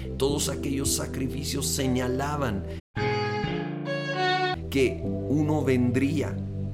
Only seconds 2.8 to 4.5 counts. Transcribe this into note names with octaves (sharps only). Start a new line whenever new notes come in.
G#2 B2 G#4
D3 F3
C#5
F#4